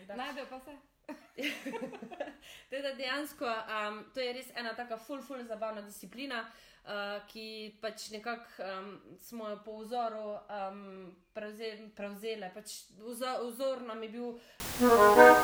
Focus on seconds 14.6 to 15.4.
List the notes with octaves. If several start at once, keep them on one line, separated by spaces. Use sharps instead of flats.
B3
A#3
G#3
B3 D#4